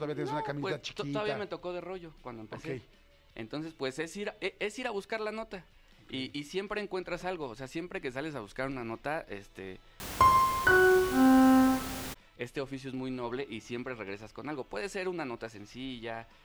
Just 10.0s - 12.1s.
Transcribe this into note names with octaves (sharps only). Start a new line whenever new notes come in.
C6
F#4 F#6
C4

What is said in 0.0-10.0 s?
¿Todavía tienes una camisa pues, chiquita? Todavía me tocó de rollo cuando empecé. Ok. Entonces, pues es ir, a, e- es ir a buscar la nota. Y, y siempre encuentras algo. O sea, siempre que sales a buscar una nota, este,